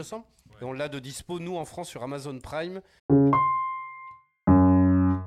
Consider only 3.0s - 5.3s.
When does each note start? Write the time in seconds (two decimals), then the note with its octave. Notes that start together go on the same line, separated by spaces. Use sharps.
3.10 C#3
3.33 C6
4.47 F#2